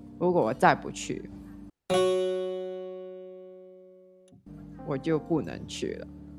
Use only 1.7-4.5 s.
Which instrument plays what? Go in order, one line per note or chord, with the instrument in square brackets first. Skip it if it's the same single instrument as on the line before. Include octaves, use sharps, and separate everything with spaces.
[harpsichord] F#3 F#4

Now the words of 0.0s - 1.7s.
如果我再不去，